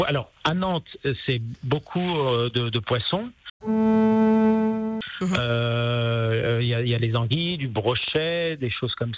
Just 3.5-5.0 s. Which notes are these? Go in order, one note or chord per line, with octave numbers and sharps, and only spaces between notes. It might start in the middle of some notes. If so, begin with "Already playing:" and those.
A3